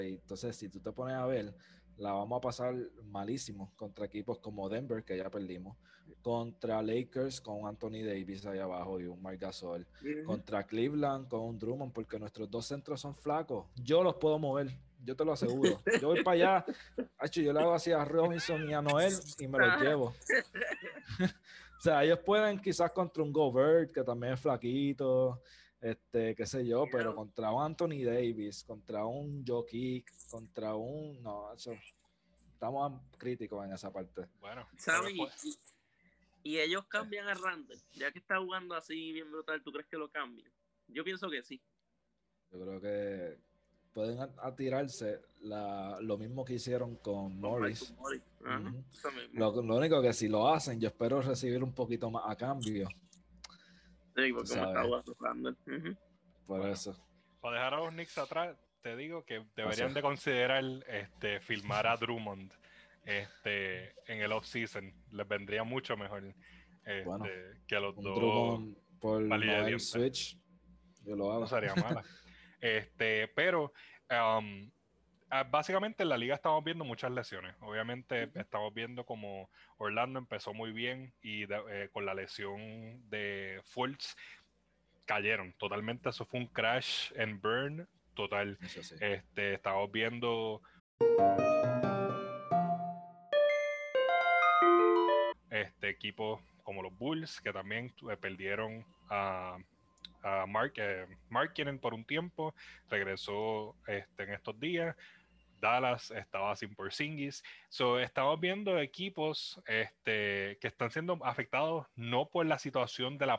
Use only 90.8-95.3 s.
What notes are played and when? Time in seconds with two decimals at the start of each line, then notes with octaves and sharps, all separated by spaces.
91.01 A#4
91.18 G2
91.38 D#5
91.63 B2
91.83 G3
92.09 D5
92.51 F3
93.33 D5
93.49 C7
93.95 C5
94.09 F5
94.21 F5
94.42 D#6
94.62 F4
94.79 A4
94.96 B5
95.08 D5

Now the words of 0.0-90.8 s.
Y entonces, si tú te pones a ver, la vamos a pasar malísimo contra equipos como Denver, que ya perdimos. Contra Lakers, con Anthony Davis ahí abajo y un Marc Gasol. Contra Cleveland, con un Drummond, porque nuestros dos centros son flacos. Yo los puedo mover. Yo te lo aseguro. Yo voy para allá. Hecho, yo le hago así a Robinson y a Noel y me los llevo. O sea, ellos pueden quizás contra un Gobert, que también es flaquito, este, qué sé yo, pero contra un Anthony Davis, contra un Joe contra un. No, eso. Estamos críticos en esa parte. Bueno, ¿sabes? Y, ellos cambian a Randall, ya que está jugando así bien brutal, ¿tú crees que lo cambian? Yo pienso que sí. Yo creo que pueden atirarse lo mismo que hicieron con Morris. lo, único que si lo hacen, yo espero recibir un poquito más a cambio. Sí, porque me Por eso. Para dejar a los Knicks atrás, te digo que deberían de considerar este, filmar a Drummond este, en el off-season. Les vendría mucho mejor este, que los dos. Drummond por Switch. Yo lo hago. No sería mala. Este, pero um, ah, básicamente en la liga estamos viendo muchas lesiones. Obviamente estamos viendo como Orlando empezó muy bien y eh, con la lesión de Fultz cayeron totalmente. Eso fue un crash and burn total. Este, estamos viendo